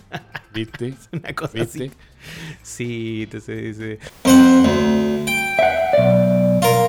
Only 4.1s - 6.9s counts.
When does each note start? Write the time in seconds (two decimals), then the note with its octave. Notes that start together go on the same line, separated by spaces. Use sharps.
4.25 F2 C5 F#5
4.65 D2
5.27 G5
5.59 E5 F#5
5.93 B1 D5
6.62 F4 A#4